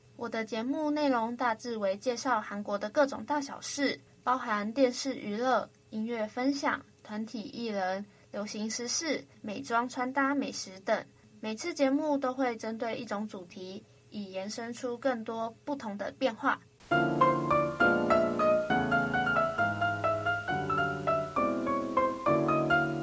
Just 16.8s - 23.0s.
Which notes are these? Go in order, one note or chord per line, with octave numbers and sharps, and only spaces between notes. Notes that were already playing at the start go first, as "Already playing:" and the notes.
D3 F3 A#3 C#4 E4 F5 F6
C5 C6
D5 D6
A#2 F3 G#3 B3 D4 F5 F6
E5 E6
D#5 D#6
E2 C#3 E3 A3 F#5 F#6
F5 F6
F#5 F#6
F6
E5 E6
G#2 E3 G#3 F5 F6
F5 F6
E5 E6
F5 F6
F#2 D3 G3 F#5 F#6
E6
F5 F6
E5 E6
B2 G#3 C4 E4 D5 D6
C#5 C#6
C5 C6
D3 F#3 A#3 C#4 E4 D5 D6
D#5 D#6
F5 F6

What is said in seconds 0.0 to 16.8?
我的节目内容大致为介绍韩国的各种大小事，包含电视娱乐、音乐分享、团体艺人、流行时事、美妆穿搭、美食等。每次节目都会针对一种主题，以延伸出更多不同的变化。